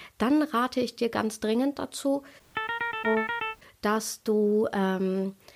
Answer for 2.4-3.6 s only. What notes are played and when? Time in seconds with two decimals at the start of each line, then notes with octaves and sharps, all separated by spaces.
2.57 A4
2.69 A#4
2.81 A#4
2.93 A4
3.05 A3 A#4
3.17 A4
3.29 A#4
3.41 A4